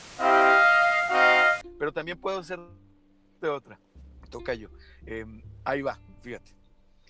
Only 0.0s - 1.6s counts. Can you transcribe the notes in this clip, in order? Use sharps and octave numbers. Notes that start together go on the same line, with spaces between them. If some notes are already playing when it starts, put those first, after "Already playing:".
C4 E4 G4 D#5 F5
C4 D#4 F#4 D#5 F5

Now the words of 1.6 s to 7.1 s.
pero también puedo hacer de otra. Toca yo. Em, ahí va, fíjate.